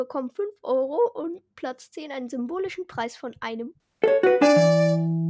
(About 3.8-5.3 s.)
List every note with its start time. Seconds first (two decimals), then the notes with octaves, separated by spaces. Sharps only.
4.04 A4 C#5
4.23 F#4 B4
4.42 D4 D5 G#5
4.56 E3